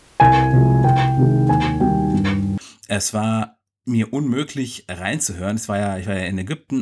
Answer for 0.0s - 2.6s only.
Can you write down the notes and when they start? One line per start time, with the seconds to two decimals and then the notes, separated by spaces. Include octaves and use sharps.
0.20 C2 G#5
0.53 C3 F3 G#3
0.84 C2 G5
1.17 C3 D#3 G#3
1.49 D#2 G#5
1.80 D#3 G3 G5
2.13 G2